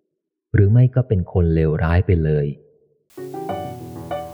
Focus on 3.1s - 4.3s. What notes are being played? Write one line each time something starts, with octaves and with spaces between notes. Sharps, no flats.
C#3 F#4
E3 G4
F#2 D5 F#5
B2
E2
E2
D5 F#5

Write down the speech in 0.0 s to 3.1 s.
หรือไม่ก็เป็นคนเลวร้ายไปเลย